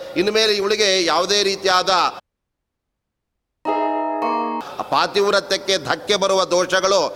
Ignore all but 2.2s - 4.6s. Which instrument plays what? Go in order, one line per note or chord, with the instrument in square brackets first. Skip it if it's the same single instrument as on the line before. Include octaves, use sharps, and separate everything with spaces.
[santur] D#4 G#4 [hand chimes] B4 E5 A#5
[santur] A#3 C6 [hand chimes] A#5 C#6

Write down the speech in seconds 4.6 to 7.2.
ಪಾತಿವ್ರತ್ಯಕ್ಕೆ ಧಕ್ಕೆ ಬರುವ ದೋಷಗಳು